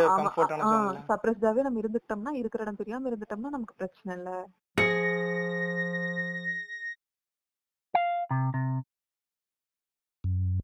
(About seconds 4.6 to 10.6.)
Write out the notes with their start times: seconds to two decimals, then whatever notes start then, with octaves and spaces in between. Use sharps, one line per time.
4.78 F3 G#4 A#6 C#7
7.95 F5
8.31 C3
8.54 C3
10.24 F#2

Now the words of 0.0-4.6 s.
சப்ரஸ்டாவே நம்ம இருந்துட்டோம்னா இருக்கிற இடம் தெரியாம இருந்துட்டோம்னா நமக்கு பிரச்சனை இல்ல.